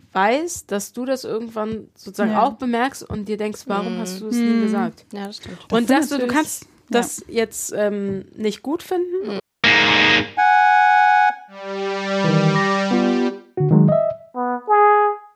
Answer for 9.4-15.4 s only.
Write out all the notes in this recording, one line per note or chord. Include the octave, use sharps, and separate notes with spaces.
G#2 A#3
F#5 G#5
G3
D#3 E3
D6 A#6
B3 F4 G4
D3 F#4
D#3 F#3 G#3
D#5 E5
B3
G#4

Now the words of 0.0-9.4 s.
ich weiß, dass du das irgendwann sozusagen Ja. auch bemerkst und dir denkst, warum Mhm. hast du es Mhm. nie gesagt? Ja, das stimmt. und sind sagst du, du kannst das jetzt ähm, nicht gut finden Mhm.